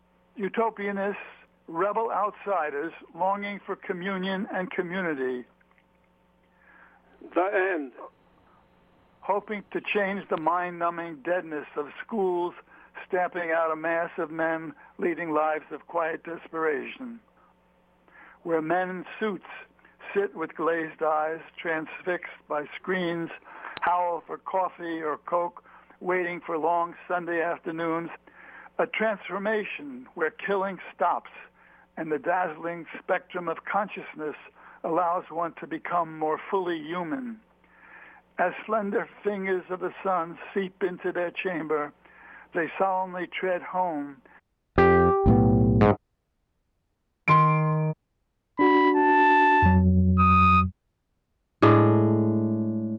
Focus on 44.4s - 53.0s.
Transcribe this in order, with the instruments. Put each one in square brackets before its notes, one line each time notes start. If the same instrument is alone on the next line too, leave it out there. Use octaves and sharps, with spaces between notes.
[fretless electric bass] F2 [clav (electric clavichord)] G4
[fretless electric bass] B1 A2 B3
[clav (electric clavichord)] G#2
[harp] D#3 [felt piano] C6 D7
[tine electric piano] D4 F#4 [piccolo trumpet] B5
[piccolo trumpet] A5
[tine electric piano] F2 F#3
[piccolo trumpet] D#6
[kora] A2 G#3 D4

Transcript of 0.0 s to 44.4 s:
Utopianists, rebel outsiders longing for communion and community, The end. hoping to change the mind-numbing deadness of schools stamping out a mass of men leading lives of quiet desperation, where men in suits sit with glazed eyes, transfixed by screens, howl for coffee or coke, waiting for long Sunday afternoons, a transformation where killing stops and the dazzling spectrum of consciousness allows one to become more fully human. As slender fingers of the sun seep into their chamber, they solemnly tread home,